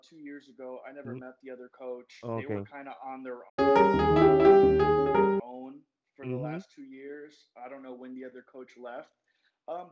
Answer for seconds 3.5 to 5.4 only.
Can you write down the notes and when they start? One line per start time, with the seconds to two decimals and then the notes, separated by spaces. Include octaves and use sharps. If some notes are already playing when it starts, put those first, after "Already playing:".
3.58 C#4 G#4
3.76 G3 A#4
3.93 D#2
3.99 G#4
4.10 D#3
4.16 E4
4.22 G4
4.28 C#4
4.40 E4
4.45 G3 G4
4.63 D#2
4.79 D#3 G#4
4.97 C#4
5.06 G#4
5.14 G3 A#4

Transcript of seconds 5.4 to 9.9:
own for mm-hmm. the last two years i don't know when the other coach left um,